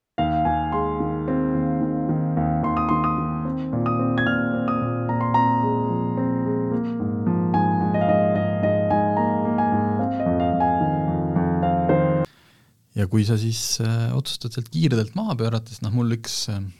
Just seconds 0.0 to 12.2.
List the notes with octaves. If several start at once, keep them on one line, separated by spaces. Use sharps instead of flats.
D#2 F5
D#2 G#5
G#3 C6
D#3
C4
D#2
D#3
D#3
D#2
D#2 C6
D#6
D#3 C6
D#6
D#3
C4
A#2
D#6
C4
G#6
A#2 F6
C4
D#6
A#2
A#2 A#5
C6
C4 A#5
G#3
F3
C4
G#3
A#3
G#2
F3
G#2 G#5
G#2
D#5
F5
G#2 D#5
G#2 D#5
G#2 D#5
G#2 G#5
A#3 A#5
A#3
G#5
G#2
C4 F5
D#5
F2
F5
F2
G#5
D#3
F2
F2
C4 F5
D#3 C5